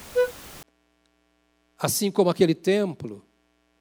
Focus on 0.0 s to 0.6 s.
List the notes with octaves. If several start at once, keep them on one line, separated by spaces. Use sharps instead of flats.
B4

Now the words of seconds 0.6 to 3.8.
Assim como aquele templo